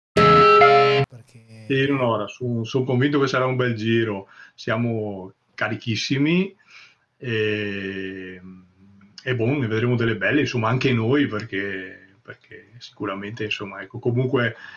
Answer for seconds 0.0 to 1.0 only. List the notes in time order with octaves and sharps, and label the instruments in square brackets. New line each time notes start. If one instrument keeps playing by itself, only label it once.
[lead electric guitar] E2 C#3 [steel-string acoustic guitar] G#3 [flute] E6
[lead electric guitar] G4
[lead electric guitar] C3 D5 [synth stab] F5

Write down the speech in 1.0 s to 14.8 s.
Perché Sì, no, no, sono, sono convinto che sarà un bel giro. Siamo carichissimi e, e boh, ne vedremo delle belle, insomma, anche noi perché perché sicuramente insomma ecco comunque